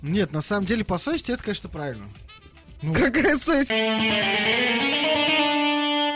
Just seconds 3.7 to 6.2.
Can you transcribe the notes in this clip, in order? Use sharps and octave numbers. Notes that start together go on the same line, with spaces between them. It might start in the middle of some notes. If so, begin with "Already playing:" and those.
Already playing: A3
A3
G#3
G3
G#3
A3
A#3
B3
A#3
C#4
D4
D#4
D4
D#4
D4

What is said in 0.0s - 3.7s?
Нет, на самом деле, по совести, это, конечно, правильно. Какая совесть?